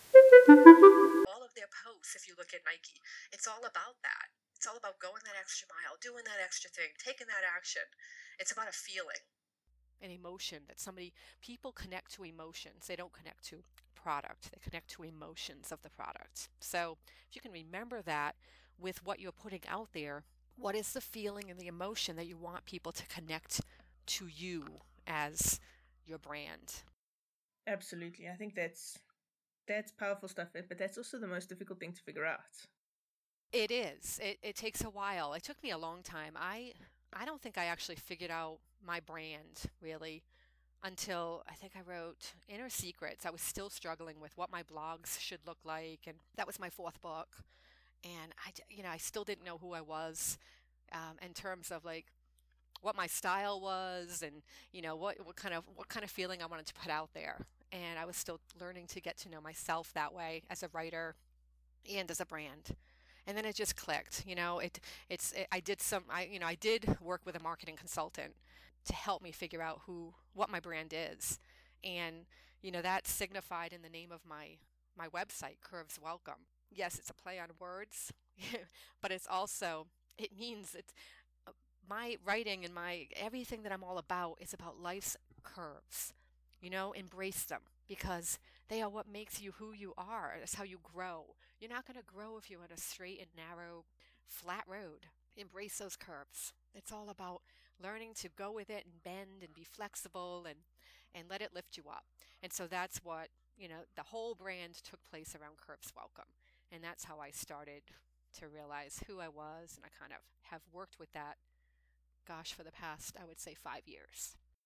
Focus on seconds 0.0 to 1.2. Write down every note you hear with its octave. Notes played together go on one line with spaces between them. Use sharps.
C5
B4
D4
E4
G4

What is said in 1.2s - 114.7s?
All of their posts, if you look at Nike, it's all about that. It's all about going that extra mile, doing that extra thing, taking that action. It's about a feeling. An emotion that somebody people connect to emotions. They don't connect to product. They connect to emotions of the product. So if you can remember that with what you're putting out there, what is the feeling and the emotion that you want people to connect to you as your brand. Absolutely. I think that's that's powerful stuff, but that's also the most difficult thing to figure out. It is. It it takes a while. It took me a long time. I I don't think I actually figured out my brand really until I think I wrote Inner Secrets. I was still struggling with what my blogs should look like, and that was my fourth book. And I, you know, I still didn't know who I was um, in terms of like what my style was and you know what what kind of what kind of feeling I wanted to put out there. And I was still learning to get to know myself that way as a writer and as a brand. And then it just clicked. You know, it it's it, I did some I you know I did work with a marketing consultant to help me figure out who what my brand is. And you know that signified in the name of my my website Curves Welcome. Yes, it's a play on words, but it's also it means it's my writing and my everything that I'm all about is about life's curves. You know, embrace them because they are what makes you who you are. That's how you grow. You're not going to grow if you're on a straight and narrow, flat road. Embrace those curves. It's all about learning to go with it and bend and be flexible and and let it lift you up. And so that's what, you know, the whole brand took place around Curves Welcome. And that's how I started to realize who I was and I kind of have worked with that gosh, for the past, I would say, five years.